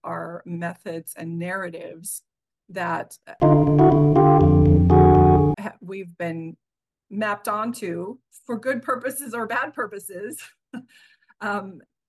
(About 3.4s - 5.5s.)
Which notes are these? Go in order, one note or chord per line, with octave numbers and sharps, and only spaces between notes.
D3 D#4 F4
D3
E4 F#4
D3
D3 F4 G4
F2
F2
D3 F#4 G#4
F2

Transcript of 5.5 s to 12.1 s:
we've been mapped onto for good purposes or bad purposes um,